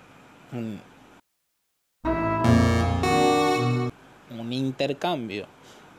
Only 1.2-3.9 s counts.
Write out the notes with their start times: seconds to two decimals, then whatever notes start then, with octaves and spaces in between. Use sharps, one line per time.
2.04 A1 E4
2.44 A#1 F2 A#2
3.03 D#3 D4 F#4
3.55 B2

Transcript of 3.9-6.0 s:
un intercambio